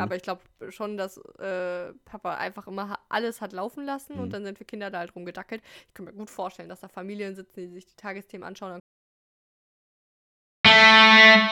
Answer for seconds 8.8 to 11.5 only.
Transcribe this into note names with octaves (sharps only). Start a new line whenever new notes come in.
A3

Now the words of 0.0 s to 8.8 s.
aber ich glaube schon, dass äh, Papa einfach immer ha- alles hat laufen lassen Mhm. und dann sind wir Kinder da halt rumgedackelt. Ich kann mir gut vorstellen, dass da Familien sitzen, die sich die Tagesthemen anschauen, dann